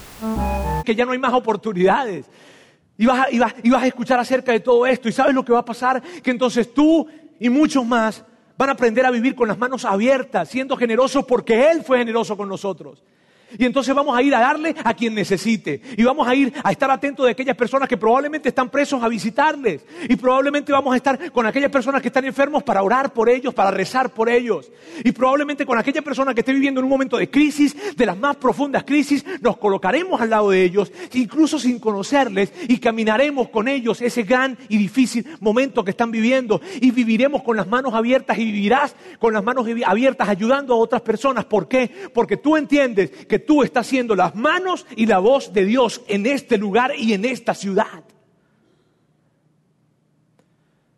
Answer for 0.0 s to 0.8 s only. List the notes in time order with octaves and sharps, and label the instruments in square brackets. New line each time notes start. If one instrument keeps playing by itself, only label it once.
[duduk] A3
[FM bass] C2 [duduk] G3 [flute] G#5
[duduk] D#3 [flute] A5